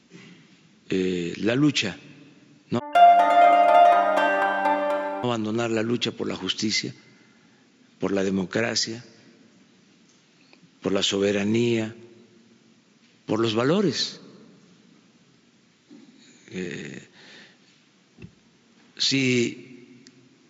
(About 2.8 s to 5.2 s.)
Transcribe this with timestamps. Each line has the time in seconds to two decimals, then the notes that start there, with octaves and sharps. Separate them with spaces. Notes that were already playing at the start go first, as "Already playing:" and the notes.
Already playing: D4
2.95 G3 F5
3.19 D4 D#5
3.30 F5
3.41 G3 D#5
3.52 F5
3.63 D#5
3.68 D4
3.74 F5
3.85 D#5
3.92 G3
4.17 D4 G4
4.42 G3
4.65 D4
4.90 G3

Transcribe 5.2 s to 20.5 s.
abandonar la lucha por la justicia, por la democracia, por la soberanía, por los valores. Eh, si